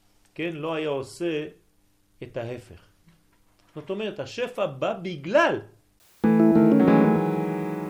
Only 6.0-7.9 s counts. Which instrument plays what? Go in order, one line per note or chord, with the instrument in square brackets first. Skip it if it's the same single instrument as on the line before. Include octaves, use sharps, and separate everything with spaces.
[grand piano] E3 [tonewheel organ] A3
[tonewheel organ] E4
[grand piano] D#3 [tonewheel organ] A3
[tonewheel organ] C#4
[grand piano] F#3
[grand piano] E3 G#3 [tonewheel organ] A3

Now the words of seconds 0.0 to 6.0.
כן, לא היה עושה את ההפך. זאת אומרת, השפע בא בגלל